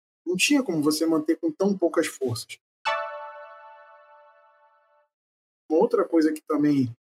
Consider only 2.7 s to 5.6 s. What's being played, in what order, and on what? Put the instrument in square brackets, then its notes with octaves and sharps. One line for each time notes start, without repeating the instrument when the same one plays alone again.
[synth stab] D5 E5 A5 C#6 E6 F#6